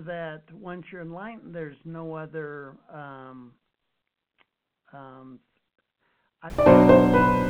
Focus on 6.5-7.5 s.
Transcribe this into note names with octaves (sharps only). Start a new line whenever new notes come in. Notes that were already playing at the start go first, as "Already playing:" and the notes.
D5
B2 F#3 B3 D4 C5
C5
B4